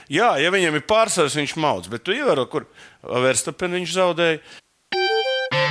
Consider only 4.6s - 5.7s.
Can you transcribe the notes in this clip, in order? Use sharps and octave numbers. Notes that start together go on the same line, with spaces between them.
F#4 G5
A4
C5
D3 C5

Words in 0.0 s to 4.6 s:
Jā, ja viņam ir pārsvars, viņš maudz, bet tu ievēro, kur Verstapenu viņš zaudēja.